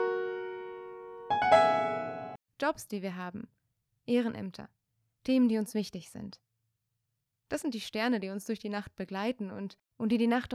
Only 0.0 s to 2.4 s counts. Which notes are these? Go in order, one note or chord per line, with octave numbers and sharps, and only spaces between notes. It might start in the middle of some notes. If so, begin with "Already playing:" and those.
Already playing: F#4 A#4
G#5
F#5
E5 G#5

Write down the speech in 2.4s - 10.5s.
Jobs, die wir haben, Ehrenämter, Themen, die uns wichtig sind. Das sind die Sterne, die uns durch die Nacht begleiten und, und die die Nacht